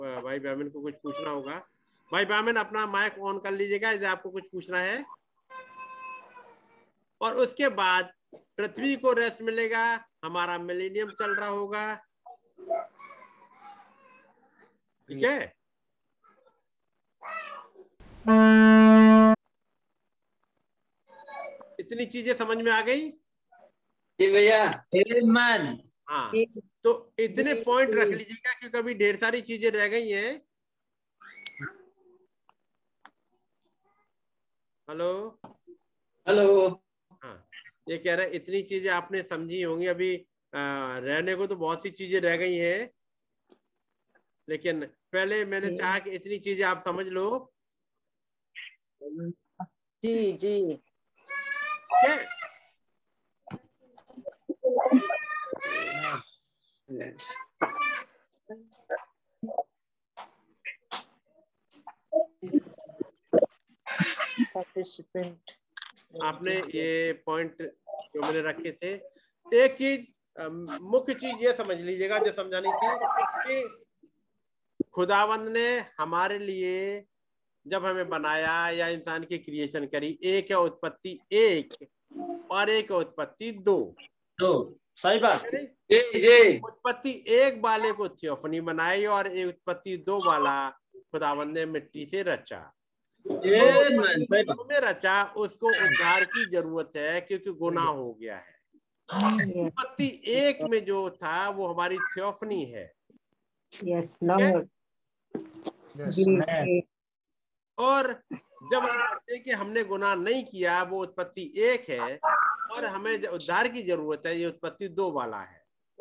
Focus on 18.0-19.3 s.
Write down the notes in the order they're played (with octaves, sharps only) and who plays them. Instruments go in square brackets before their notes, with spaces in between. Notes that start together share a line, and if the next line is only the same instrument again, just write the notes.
[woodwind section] A3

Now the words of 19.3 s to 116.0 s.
इतनी चीज़ें समझ में आ गई? जी भैया. हाँ तो इतने पॉइंट रख लीजिएगा क्योंकि अभी ढेर सारी चीज़ें रह गई हैं। हेलो? हेलो। हाँ ये कह रहे हैं इतनी चीज़ें आपने समझी होंगी। अभी आ, रहने को तो बहुत सी चीज़ें रह गई हैं। लेकिन पहले मैंने। चाहा कि इतनी चीज़ें आप समझ लो। जी जी। क्या? Yes. participant आपने ये पॉइंट जो मैंने रखे थे एक चीज़ मुख्य चीज़ ये समझ लीजिएगा जो समझानी थी कि खुदावंद ने हमारे लिए जब हमें बनाया या इंसान की क्रिएशन करी एक है उत्पत्ति एक और एक है उत्पत्ति दो दो सही बात है? जी जी। उत्पत्ति एक वाले को थियोफनी बनाई और एक उत्पत्ति दो वाला खुदावंद ने मिट्टी से रचा। में रचा उसको उद्धार की ज़रूरत है क्योंकि गुना हो गया है। उत्पत्ति एक में जो था वो हमारी थियोफनी है। Yes Yes. जी और जब हम कहते हैं कि हमने गुनाह नहीं किया वो उत्पत्ति एक है और हमें जो उद्धार की ज़रूरत है ये उत्पत्ति दो वाला है।